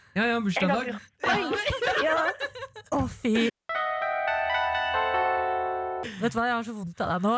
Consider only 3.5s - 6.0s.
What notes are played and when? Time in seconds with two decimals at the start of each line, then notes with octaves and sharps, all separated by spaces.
3.69 E5
3.75 D#5 F#5
4.01 E5 G5
4.27 F#5 A5
4.50 B5
4.54 F#5 A5
4.75 F#5 A5
4.94 A4 C5
5.14 F#4 A4